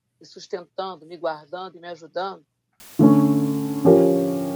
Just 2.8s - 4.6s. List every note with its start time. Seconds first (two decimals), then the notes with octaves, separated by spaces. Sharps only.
2.99 D3 A3 C#4
3.85 F3 C#4 G4 A#4 C#5